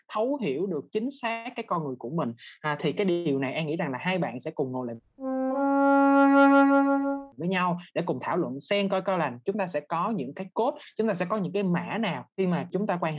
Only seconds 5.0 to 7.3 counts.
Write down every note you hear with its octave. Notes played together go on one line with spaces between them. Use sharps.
C4
C#4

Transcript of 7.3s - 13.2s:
với nhau để cùng thảo luận xem coi coi là chúng ta sẽ có những cái cốt chúng ta sẽ có những cái mã nào khi mà chúng ta quan